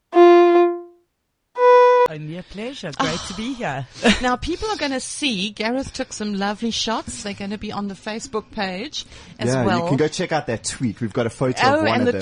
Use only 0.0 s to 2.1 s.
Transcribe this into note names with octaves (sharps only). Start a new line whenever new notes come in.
F4
B4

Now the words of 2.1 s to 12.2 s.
Only a pleasure. Great to be here. now people are going to see Gareth took some lovely shots. They're going to be on the Facebook page as yeah, well. you can go check out that tweet. We've got a photo Oh, of one and the them.